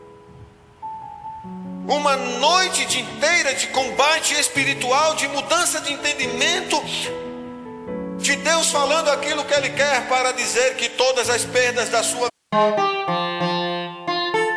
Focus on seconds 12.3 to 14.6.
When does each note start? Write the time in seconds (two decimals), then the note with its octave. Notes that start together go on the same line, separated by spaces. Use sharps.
12.52 G#3
12.77 G4
13.08 F3
13.40 F3
14.07 F4
14.34 A4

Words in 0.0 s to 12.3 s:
uma noite de inteira de combate espiritual, de mudança de entendimento, de Deus falando aquilo que Ele quer para dizer que todas as perdas da sua